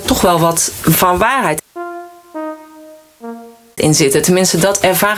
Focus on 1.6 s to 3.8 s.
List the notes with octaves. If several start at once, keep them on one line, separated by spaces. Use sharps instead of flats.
F4
D#4
A#3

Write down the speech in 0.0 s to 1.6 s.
toch wel wat van waarheid